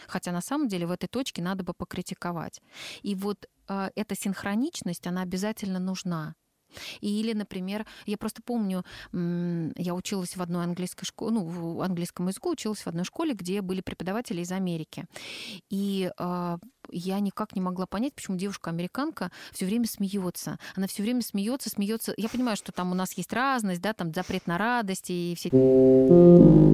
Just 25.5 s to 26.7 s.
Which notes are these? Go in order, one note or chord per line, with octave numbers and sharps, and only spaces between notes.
C3
F3
G#1